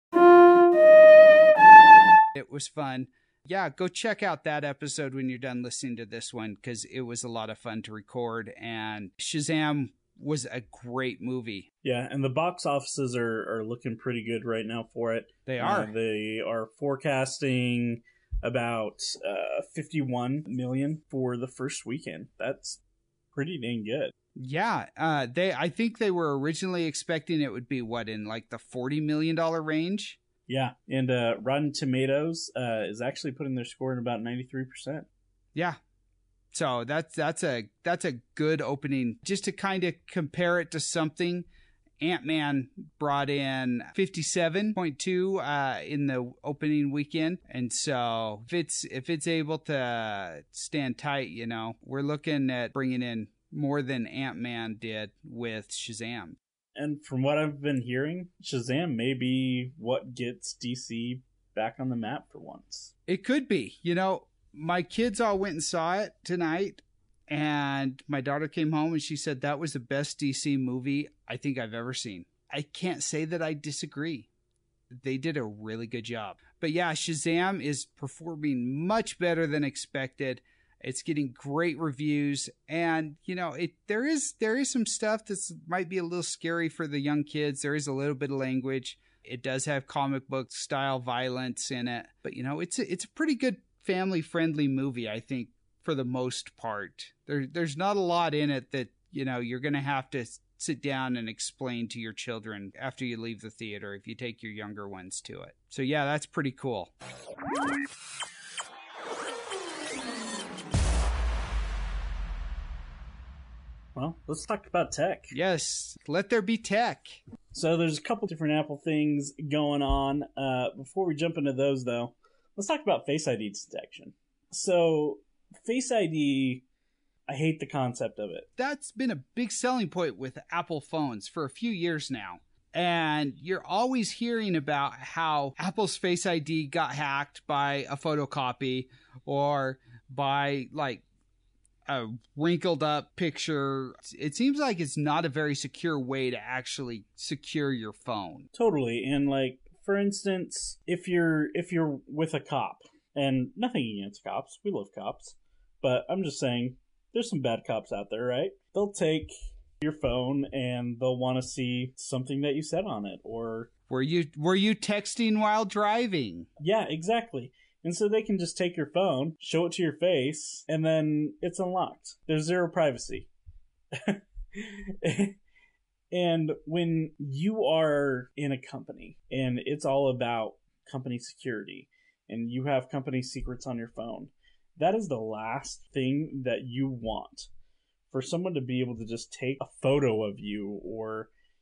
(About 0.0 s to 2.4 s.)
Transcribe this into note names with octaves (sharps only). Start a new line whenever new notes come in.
F4
D#5
A5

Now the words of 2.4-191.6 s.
It was fun. Yeah, go check out that episode when you're done listening to this one because it was a lot of fun to record. And Shazam was a great movie. Yeah, and the box offices are, are looking pretty good right now for it. They Uh, are. they are forecasting about uh, 51 million for the first weekend. That's pretty dang good. Yeah, uh, they. I think they were originally expecting it would be what in like the forty million dollar range. Yeah, and uh, Rotten Tomatoes uh, is actually putting their score in about 93%. Yeah, so that's that's a that's a good opening. Just to kind of compare it to something, Ant Man brought in fifty seven point two uh, in the opening weekend, and so if it's if it's able to stand tight, you know, we're looking at bringing in more than Ant Man did with Shazam. And from what I've been hearing, Shazam may be what gets DC back on the map for once. It could be. You know, my kids all went and saw it tonight, and my daughter came home and she said that was the best DC movie I think I've ever seen. I can't say that I disagree. They did a really good job. But yeah, Shazam is performing much better than expected. It's getting great reviews and you know, it there is there is some stuff that's might be a little scary for the young kids. There is a little bit of language. It does have comic book style violence in it, but you know, it's a, it's a pretty good family friendly movie, I think, for the most part. There, there's not a lot in it that, you know, you're going to have to sit down and explain to your children after you leave the theater if you take your younger ones to it. So yeah, that's pretty cool. Well, let's talk about tech. Yes, let there be tech. So there's a couple different Apple things going on. Uh, before we jump into those, though, let's talk about Face ID detection. So Face ID, I hate the concept of it. That's been a big selling point with Apple phones for a few years now. And you're always hearing about how Apple's Face ID got hacked by a photocopy or by like a wrinkled up picture. It seems like it's not a very secure way to actually secure your phone. Totally. And like, for instance, if you're if you're with a cop, and nothing against cops, we love cops, but I'm just saying there's some bad cops out there, right? They'll take your phone and they'll want to see something that you said on it or were you were you texting while driving? Yeah, exactly. And so they can just take your phone, show it to your face, and then it's unlocked. There's zero privacy. and when you are in a company and it's all about company security and you have company secrets on your phone, that is the last thing that you want. For someone to be able to just take a photo of you or